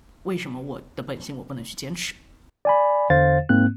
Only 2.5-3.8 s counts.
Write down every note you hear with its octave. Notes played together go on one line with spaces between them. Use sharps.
D5 G#5 B5
E2 D3 C5 F5 A6
G#2 A#3 C4 F#6